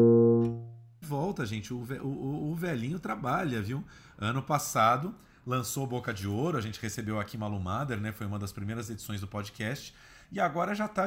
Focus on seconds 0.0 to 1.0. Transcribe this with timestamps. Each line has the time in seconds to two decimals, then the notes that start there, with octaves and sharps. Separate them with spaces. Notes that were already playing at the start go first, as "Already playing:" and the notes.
Already playing: A#2 A#4